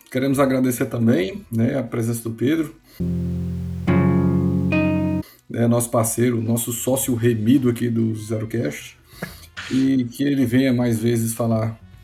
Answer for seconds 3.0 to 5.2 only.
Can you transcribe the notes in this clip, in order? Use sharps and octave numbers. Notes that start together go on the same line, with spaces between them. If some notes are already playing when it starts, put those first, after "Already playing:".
Already playing: F2 C3 F3
F#2 C#3 F3
D#4